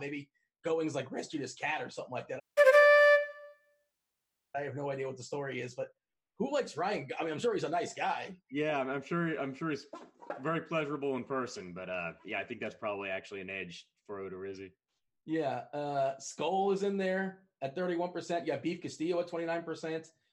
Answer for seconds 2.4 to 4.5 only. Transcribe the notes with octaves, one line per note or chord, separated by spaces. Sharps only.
D5
C5
D5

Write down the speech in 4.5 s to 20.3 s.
I have no idea what the story is, but who likes Ryan? I mean, I'm sure he's a nice guy. Yeah, I'm sure. I'm sure he's very pleasurable in person. But uh, yeah, I think that's probably actually an edge for Odorizzi. Yeah, uh, Skull is in there at 31 percent. Yeah, Beef Castillo at 29 percent.